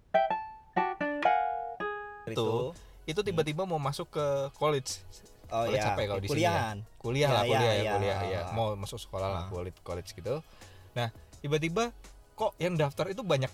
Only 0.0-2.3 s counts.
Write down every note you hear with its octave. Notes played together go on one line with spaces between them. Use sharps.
E5 G5
A5
F#4 G4 A5
D4
A#4 F5 F#5 G#5
G#4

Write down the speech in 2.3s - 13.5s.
itu itu. tiba-tiba mau masuk ke college Oh, college ya, apa ya kalau di sini ya? kuliah Ya, lah ya, kuliah ya, ya. kuliah ya mau masuk sekolah lah Ah. college college gitu nah tiba-tiba kok yang daftar itu banyak